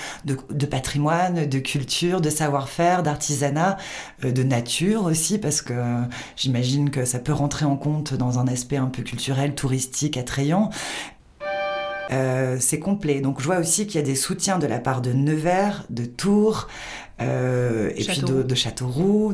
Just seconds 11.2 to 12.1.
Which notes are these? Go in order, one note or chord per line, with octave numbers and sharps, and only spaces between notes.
D5 G5